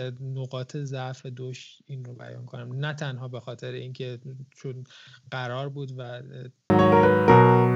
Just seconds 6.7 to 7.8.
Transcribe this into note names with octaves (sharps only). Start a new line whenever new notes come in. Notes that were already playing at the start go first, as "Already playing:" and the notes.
Already playing: G#2 D#3 F#3
C#5
A#4
B4
B2 F#3 A#4